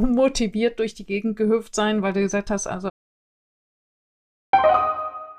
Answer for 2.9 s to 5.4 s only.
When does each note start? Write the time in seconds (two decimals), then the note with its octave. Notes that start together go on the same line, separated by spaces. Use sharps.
4.53 G5
4.58 C6
4.64 D#5
4.69 F#5
4.74 D#6